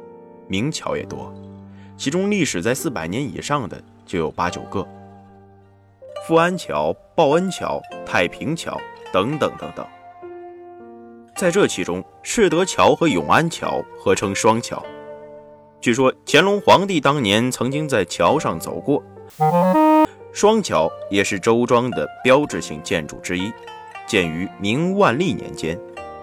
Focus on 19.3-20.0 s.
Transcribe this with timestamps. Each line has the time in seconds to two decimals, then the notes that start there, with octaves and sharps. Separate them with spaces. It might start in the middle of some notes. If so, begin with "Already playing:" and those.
19.40 D#3
19.51 F3
19.63 F#3
19.74 D#4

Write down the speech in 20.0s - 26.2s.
双桥也是周庄的标志性建筑之一，建于明万历年间。